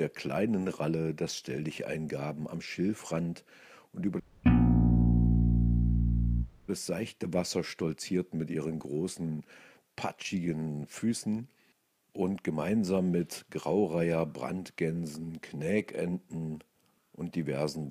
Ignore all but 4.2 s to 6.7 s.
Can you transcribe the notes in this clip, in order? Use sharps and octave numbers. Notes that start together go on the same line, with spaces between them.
A#1 B3